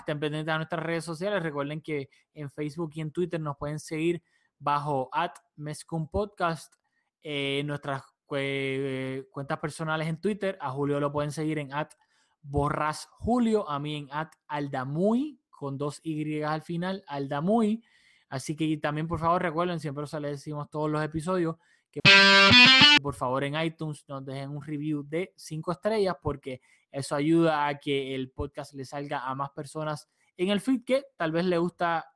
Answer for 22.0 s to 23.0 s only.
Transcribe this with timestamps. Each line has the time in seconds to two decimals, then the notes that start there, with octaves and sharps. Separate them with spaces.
22.06 G3
22.52 B3
22.66 C4
22.82 D4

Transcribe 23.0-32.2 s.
por favor en iTunes nos dejen un review de cinco estrellas, porque eso ayuda a que el podcast le salga a más personas en el feed que tal vez le gusta